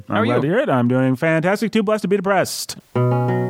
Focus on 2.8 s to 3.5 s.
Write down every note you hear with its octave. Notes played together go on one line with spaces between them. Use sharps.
B2
C#4
F#3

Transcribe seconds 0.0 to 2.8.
How I'm are glad you? to hear it. I'm doing fantastic. Too blessed to be depressed.